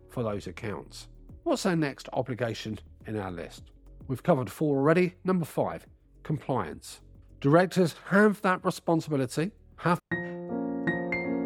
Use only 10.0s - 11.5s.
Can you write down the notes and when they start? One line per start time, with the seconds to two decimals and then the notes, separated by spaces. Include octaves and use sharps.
10.11 F3 A#6
10.49 A#3 C#4
10.87 F3 A#6
11.12 C7
11.25 A#3 C#4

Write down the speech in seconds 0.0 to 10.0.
for those accounts. What's our next obligation in our list? We've covered four already. Number five, compliance. Directors have that responsibility, have